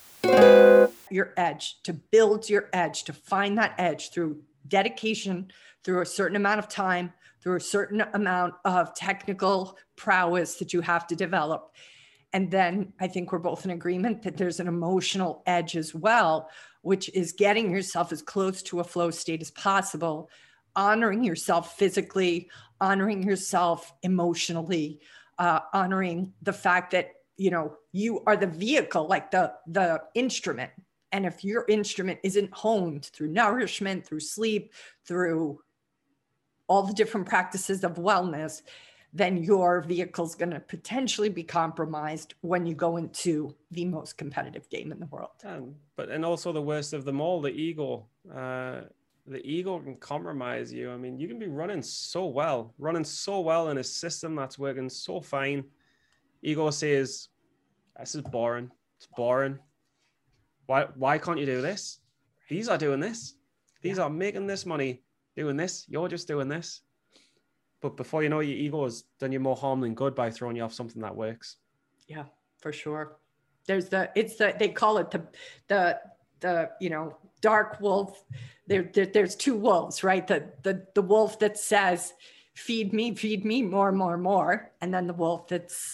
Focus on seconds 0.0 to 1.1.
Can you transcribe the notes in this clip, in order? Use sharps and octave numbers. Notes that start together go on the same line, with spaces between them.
G#3 C4 F#4 B4 C5